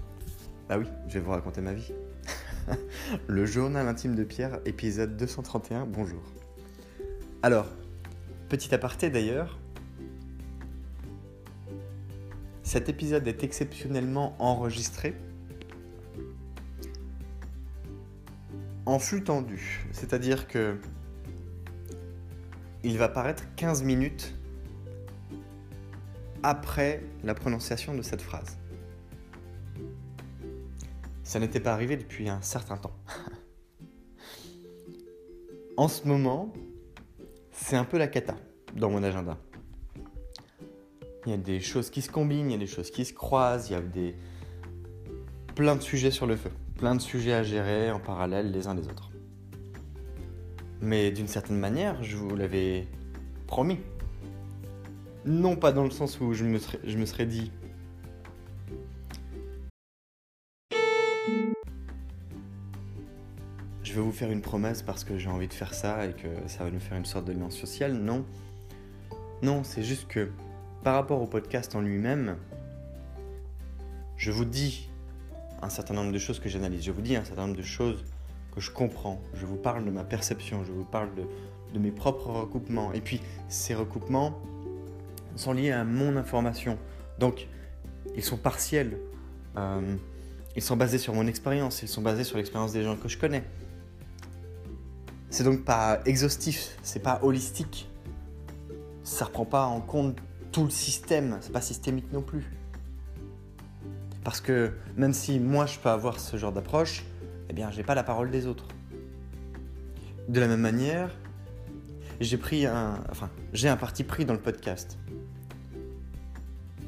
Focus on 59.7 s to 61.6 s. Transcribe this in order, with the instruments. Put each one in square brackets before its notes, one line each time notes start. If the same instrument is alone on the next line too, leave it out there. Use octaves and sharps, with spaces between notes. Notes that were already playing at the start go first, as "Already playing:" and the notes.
[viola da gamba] A4 [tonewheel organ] A#4
[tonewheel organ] G#3 A#3